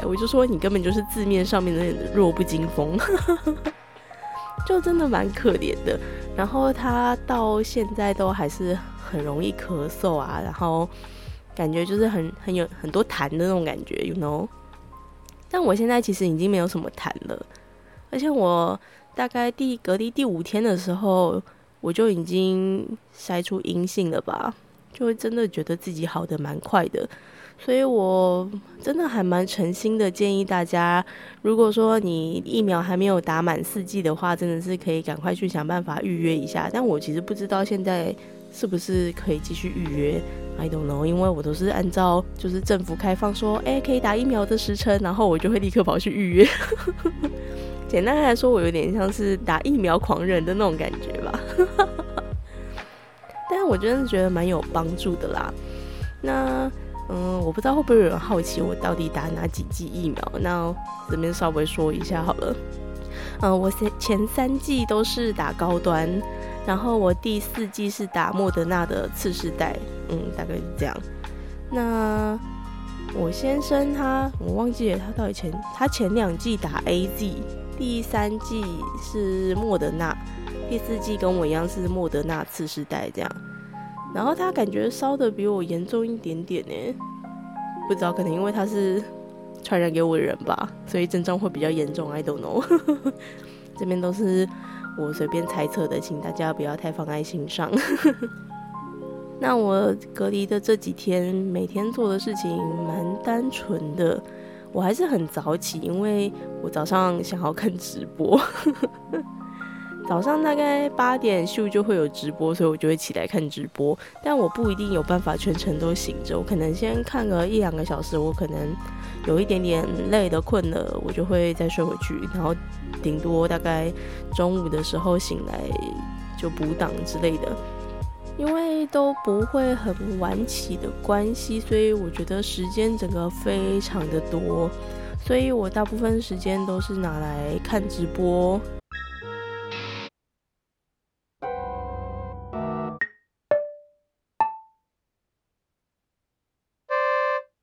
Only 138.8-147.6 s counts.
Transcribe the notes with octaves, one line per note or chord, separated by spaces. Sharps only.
C2 E6 G#6 A#6
G#2 A#4
C#2 F#3
F1 C2 F#2 B4 C5 F#5 G5
D#3 A3 F#4 A#4 E5 D6
A#6
D5
A5
C5 D5